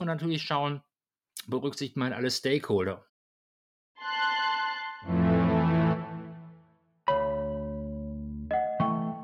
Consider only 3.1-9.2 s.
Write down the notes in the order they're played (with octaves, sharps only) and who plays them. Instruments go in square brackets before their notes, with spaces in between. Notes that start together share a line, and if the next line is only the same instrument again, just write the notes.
[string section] A5 C6 F#6
[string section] F2 F3 [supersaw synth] A2 E3 A3
[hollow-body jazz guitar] D2 B5 [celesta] C#5
[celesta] D#5 F#5
[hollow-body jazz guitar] E3 A3 [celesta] G5 C#6